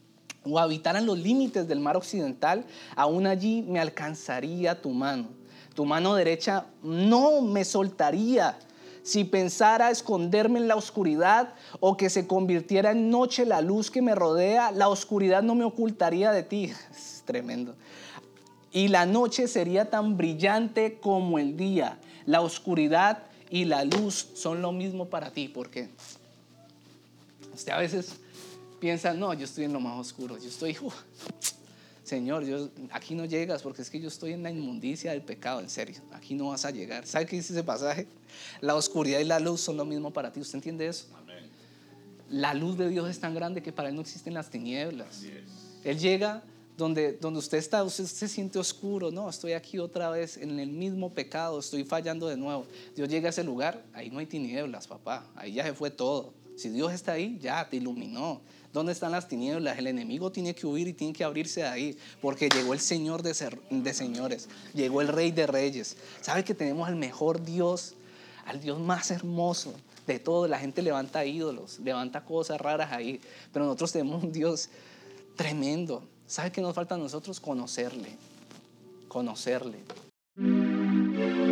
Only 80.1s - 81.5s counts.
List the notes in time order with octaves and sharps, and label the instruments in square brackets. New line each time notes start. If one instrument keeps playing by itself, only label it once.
[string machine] G3 B3 D#4
G3 C4 F4 A4 C#5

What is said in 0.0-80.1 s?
o habitara en los límites del mar occidental, aún allí me alcanzaría tu mano. Tu mano derecha no me soltaría. Si pensara esconderme en la oscuridad o que se convirtiera en noche la luz que me rodea, la oscuridad no me ocultaría de ti. Es tremendo. Y la noche sería tan brillante como el día. La oscuridad y la luz son lo mismo para ti. ¿Por qué? Usted a veces piensa, no, yo estoy en lo más oscuro, yo estoy, Señor, yo, aquí no llegas porque es que yo estoy en la inmundicia del pecado, en serio, aquí no vas a llegar. ¿Sabe qué dice ese pasaje? La oscuridad y la luz son lo mismo para ti, ¿usted entiende eso? la luz de Dios es tan grande que para Él no existen las tinieblas. Él llega donde, donde usted está, usted se siente oscuro, no, estoy aquí otra vez en el mismo pecado, estoy fallando de nuevo. Dios llega a ese lugar, ahí no hay tinieblas, papá, ahí ya se fue todo. Si Dios está ahí, ya te iluminó. ¿Dónde están las tinieblas? El enemigo tiene que huir y tiene que abrirse de ahí, porque llegó el Señor de, de señores, llegó el Rey de reyes. ¿Sabe que tenemos al mejor Dios, al Dios más hermoso de todo? La gente levanta ídolos, levanta cosas raras ahí, pero nosotros tenemos un Dios tremendo. ¿Sabe qué nos falta a nosotros? Conocerle, conocerle.